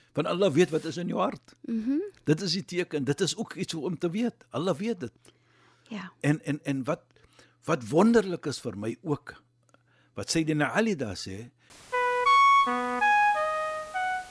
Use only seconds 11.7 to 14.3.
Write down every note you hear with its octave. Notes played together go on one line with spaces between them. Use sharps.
B4
C#6
B3
G#5
D#5
F#5